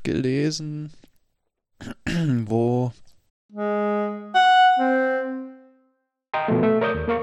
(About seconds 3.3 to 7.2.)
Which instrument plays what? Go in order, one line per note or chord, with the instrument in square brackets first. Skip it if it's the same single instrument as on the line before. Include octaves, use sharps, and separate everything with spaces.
[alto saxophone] G#3
F#5
C4
[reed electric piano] D#5 G5 A#5 C6
B2 F3 A3
A3 E5
A#4 C#5 D5 D#6 G6
D#2
A#3 A#4 F5 C#6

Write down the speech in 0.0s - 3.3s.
gelesen, wo